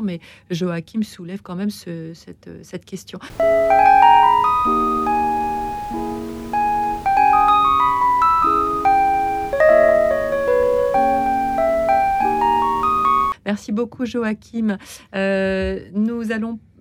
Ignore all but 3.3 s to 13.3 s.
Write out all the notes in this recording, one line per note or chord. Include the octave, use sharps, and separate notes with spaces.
C#4 G#4 E5
G5
G#5
G5
A#5
B5
D#6
A#3 D#4 G4 D#6
G#5
A#3 E4 G#4
G#5
G5
C#4 G4 G#5
D#6
D#6
C#6
B5
B5
E6
C#4 E4 G#4 D#6
G5
C#5
D#5
A#3 E4 G#4 E5
D#5
C#5
C#5
B4
C#5
C#5
A#3 C#4 G#4 G5
G5
E5
G5
A#3 D#4 G4 G#5
A#5
C#6
D#6
C#6